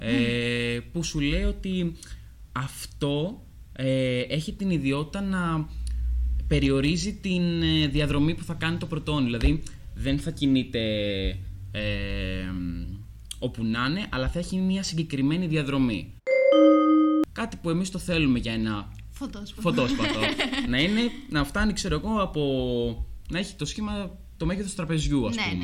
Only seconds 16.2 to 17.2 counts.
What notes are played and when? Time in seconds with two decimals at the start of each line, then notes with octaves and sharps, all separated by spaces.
16.27 C5 C#5
16.52 D#4